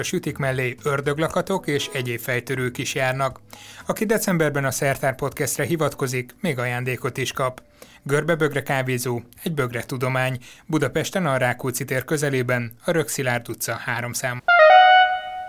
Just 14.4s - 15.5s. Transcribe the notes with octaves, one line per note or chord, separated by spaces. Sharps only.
F5
D#5
F#5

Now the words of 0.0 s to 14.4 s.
sütik mellé ördöglakatok és egyéb fejtörők is járnak. Aki decemberben a Szertár Podcastre hivatkozik, még ajándékot is kap. Görbebögre kávézó, egy bögre tudomány, Budapesten a Rákóczi tér közelében, a Rökszilárd utca három szám